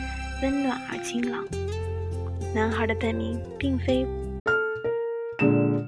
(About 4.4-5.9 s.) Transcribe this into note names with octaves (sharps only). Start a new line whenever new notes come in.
A4 F6
A#4
A#2 D3 G#3 E7